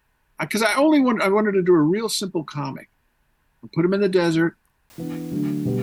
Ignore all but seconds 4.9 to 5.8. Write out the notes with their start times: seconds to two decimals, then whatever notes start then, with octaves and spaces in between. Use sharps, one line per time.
4.98 E3 B3 D4
5.31 D3 F#3 A3 D4
5.65 B2 G3 B3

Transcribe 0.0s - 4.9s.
because I only want I wanted to do a real simple comic. Put him in the desert,